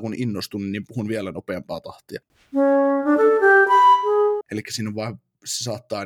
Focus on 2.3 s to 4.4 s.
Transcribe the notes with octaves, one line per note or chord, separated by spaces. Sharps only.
C#4
D4
A4
G4
B5
G#4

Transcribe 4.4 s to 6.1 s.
Eli siinä vaan se saattaa